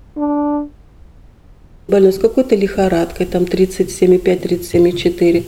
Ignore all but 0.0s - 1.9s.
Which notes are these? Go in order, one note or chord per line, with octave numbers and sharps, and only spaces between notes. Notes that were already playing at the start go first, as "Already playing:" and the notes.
D4